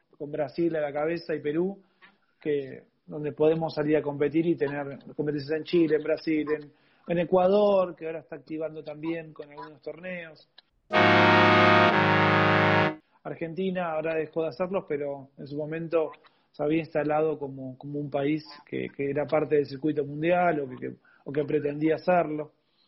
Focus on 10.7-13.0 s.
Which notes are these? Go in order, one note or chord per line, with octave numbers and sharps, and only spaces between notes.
G#2 F3 A#3 D#4 F#4
G#2 D#3 F#3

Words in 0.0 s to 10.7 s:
con Brasil a la cabeza y Perú, que donde podemos salir a competir y tener competencias en Chile, en Brasil, en, Ecuador, que ahora está activando también con algunos torneos.